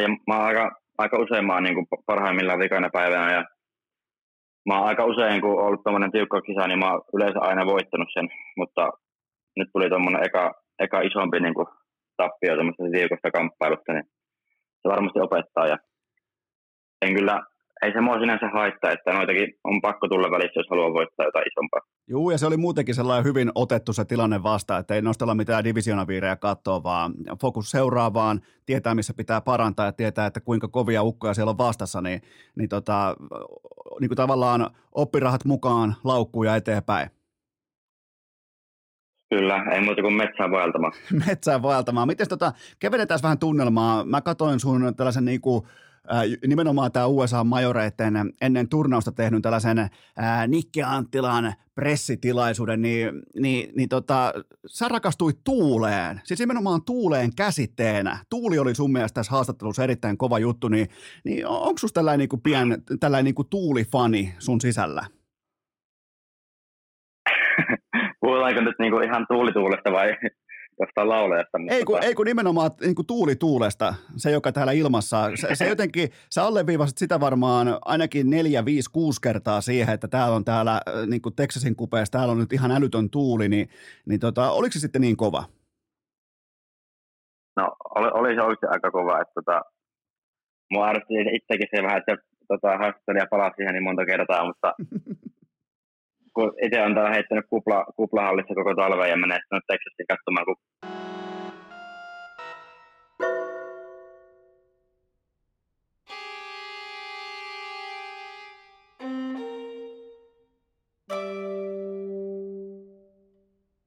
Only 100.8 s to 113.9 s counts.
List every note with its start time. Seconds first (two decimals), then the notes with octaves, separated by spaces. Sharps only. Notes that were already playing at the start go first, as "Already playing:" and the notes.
100.83 F#3 G#3 E4 F#4
101.71 F5
102.39 B4 E5 A#5 E6
103.20 F#4 B4 C5 E5 C#6
106.08 G4 G#4
109.00 C4
109.37 A#4
111.10 G3 D5 E5 D6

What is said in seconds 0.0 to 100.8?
Ja mä oon aika, aika usein mä oon niin kuin parhaimmillaan vikana päivänä ja mä oon aika usein, kun ollut tuommoinen tiukka kisa, niin mä oon yleensä aina voittanut sen, mutta nyt tuli tuommoinen eka, eka isompi niin kuin tappio tuommoista tiukasta kamppailusta, niin se varmasti opettaa ja en kyllä ei se mua sinänsä haittaa, että noitakin on pakko tulla välissä, jos haluaa voittaa jotain isompaa. Joo, ja se oli muutenkin sellainen hyvin otettu se tilanne vasta, että ei nostella mitään divisionaviirejä katsoa, vaan fokus seuraavaan, tietää missä pitää parantaa ja tietää, että kuinka kovia ukkoja siellä on vastassa, niin, niin, tota, niin kuin tavallaan oppirahat mukaan laukkuja eteenpäin. Kyllä, ei muuta kuin metsään vaeltamaan. metsään vaeltamaan. Miten tota, kevenetään vähän tunnelmaa. Mä katoin sun tällaisen niinku, äh, nimenomaan tämä USA-majoreiden ennen turnausta tehnyt tällaisen äh, Nikke Anttilan pressitilaisuuden, niin, niin, niin tota, sä rakastuit tuuleen, siis nimenomaan tuuleen käsitteenä. Tuuli oli sun mielestä tässä haastattelussa erittäin kova juttu, niin, niin onko susta tällainen niinku pien, tällainen niinku tuulifani sun sisällä? Puhutaanko nyt niinku ihan tuulituulesta vai jostain laulajasta? Ei kun, tota... ei kun nimenomaan niin kuin tuulituulesta, se joka täällä ilmassa, se, se jotenkin, sä alleviivasit sitä varmaan ainakin neljä, viisi, kuusi kertaa siihen, että täällä on täällä äh, niin kuin Texasin kupeessa, täällä on nyt ihan älytön tuuli, niin, niin tota, oliko se sitten niin kova? No oli, oli se oikeasti aika kova, että tota, mua arvosti itsekin se vähän, että tota, haastattelija palasi siihen niin monta kertaa, mutta kun itse on täällä heittänyt kupla, kuplahallissa koko talven ja menee sitten Texasin katsomaan, kun